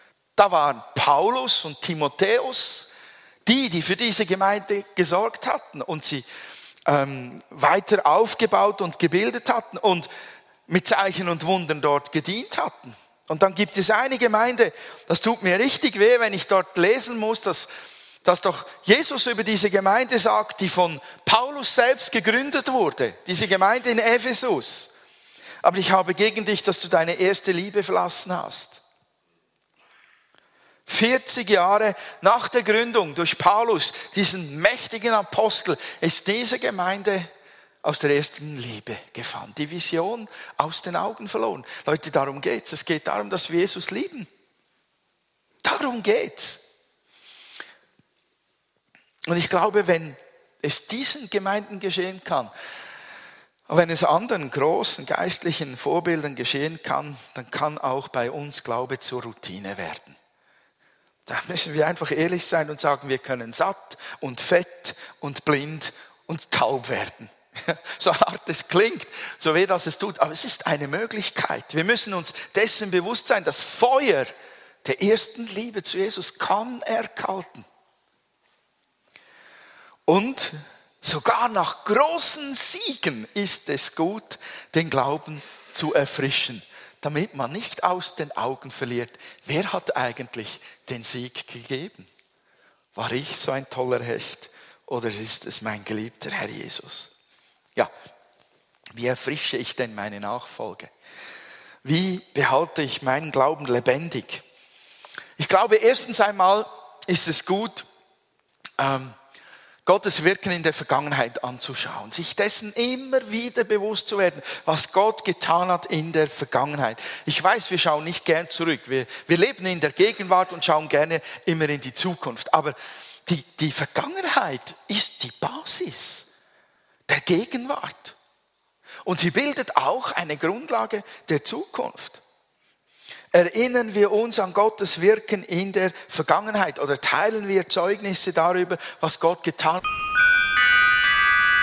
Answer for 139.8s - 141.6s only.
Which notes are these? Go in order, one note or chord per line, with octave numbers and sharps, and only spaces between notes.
D#6 D#7 G7
F#6 G6 D7
D#6 A6 B6 C#7 F#7
D6 G6 G#6 B6